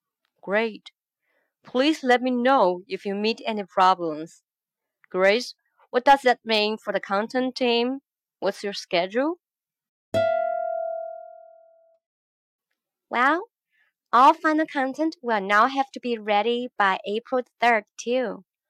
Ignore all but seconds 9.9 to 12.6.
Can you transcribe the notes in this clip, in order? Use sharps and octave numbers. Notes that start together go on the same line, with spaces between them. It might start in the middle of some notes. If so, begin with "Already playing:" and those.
E5 F5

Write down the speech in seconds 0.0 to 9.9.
Great. Please let me know if you meet any problems. Grace, what does that mean for the content team? What's your schedule?